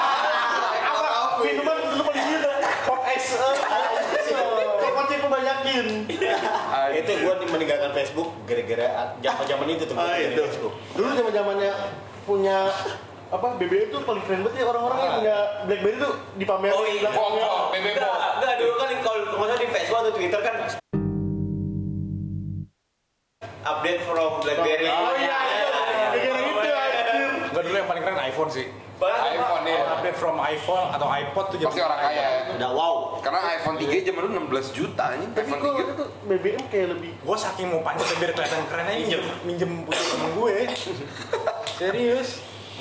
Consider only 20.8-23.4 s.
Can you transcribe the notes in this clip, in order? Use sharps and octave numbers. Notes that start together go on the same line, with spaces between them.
G1 F#2 D#3 G3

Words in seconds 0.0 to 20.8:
Apa? Minuman minuman gila. Pop X. Kocek banyakin. Ah, Itu gue meninggalkan Facebook gara-gara zaman-zaman itu tuh. Ah, itu. Facebook. Dulu zaman zamannya punya apa BBM tuh paling keren banget ya orang-orang yang punya BlackBerry tuh dipamerin Oh iya. Bom, bom, BB bom. Enggak, enggak dulu kan kalau maksudnya di Facebook atau Twitter kan